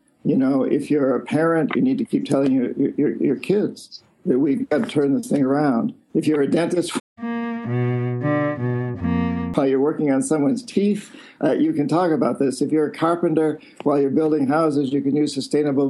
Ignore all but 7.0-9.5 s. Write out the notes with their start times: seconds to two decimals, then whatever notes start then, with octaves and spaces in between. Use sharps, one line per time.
7.20 A#3
7.68 B2
8.23 D3
8.60 B2
8.98 F2 A#3